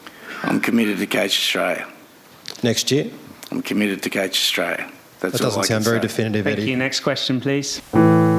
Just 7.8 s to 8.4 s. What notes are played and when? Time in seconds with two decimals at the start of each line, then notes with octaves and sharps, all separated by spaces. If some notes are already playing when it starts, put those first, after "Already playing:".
7.93 A2 E3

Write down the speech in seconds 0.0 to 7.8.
I'm committed to coach Australia. Next year? I'm committed to coach Australia. That's that doesn't all I sound can very say. definitive, Thank Eddie. you. Next question, please.